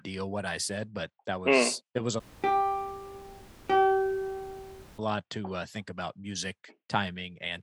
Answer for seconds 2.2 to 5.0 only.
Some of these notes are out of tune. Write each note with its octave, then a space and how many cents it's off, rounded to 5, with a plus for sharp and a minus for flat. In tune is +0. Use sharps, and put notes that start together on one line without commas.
G4 +5
G4 -30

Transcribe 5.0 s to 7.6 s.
lot to uh, think about music, timing, and